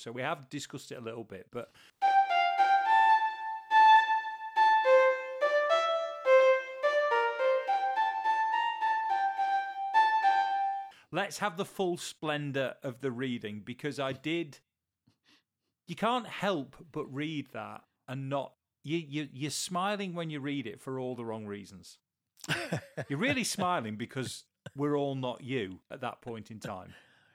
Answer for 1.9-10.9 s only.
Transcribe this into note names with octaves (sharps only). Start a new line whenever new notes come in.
G5
F5
G5
A5
A5
A5
C5
D5
E5
C5
D5
A#4
C5
G5
A5
A5
A#5
A5
G5
G5
A5
G5